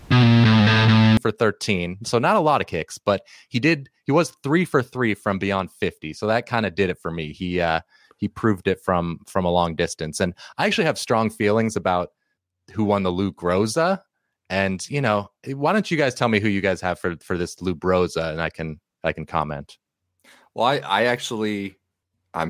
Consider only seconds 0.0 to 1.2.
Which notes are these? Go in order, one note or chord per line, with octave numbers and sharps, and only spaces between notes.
B2
A#2
A2
G#2
A2
A2